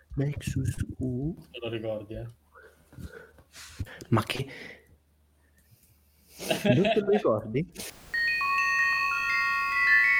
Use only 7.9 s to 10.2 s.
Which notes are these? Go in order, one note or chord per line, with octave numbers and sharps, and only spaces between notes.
A#6
D#7
C#6
E7
A#6
C#6
F6
C7
B6
A6
C#7